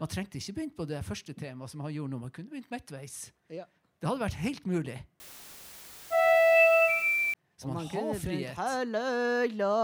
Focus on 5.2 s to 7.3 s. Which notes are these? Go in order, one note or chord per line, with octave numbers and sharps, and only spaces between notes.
E5 F#5
E7
D7